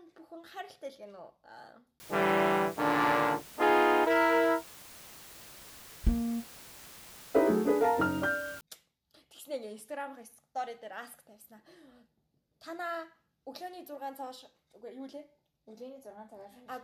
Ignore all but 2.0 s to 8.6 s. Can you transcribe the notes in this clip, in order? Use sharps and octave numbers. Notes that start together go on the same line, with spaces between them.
A2 D3 E3 G3
C#2 A#2 D3 D#3 D4
B3 D#4 F4 G#4
E4 A#4
A#3
D#4 E4 G4 B4 C#5 E5
F#3 A3 G#4
D4 G#4 B4
A#4 F5 A5 A#5
F#1 D#4 F6
D5 G6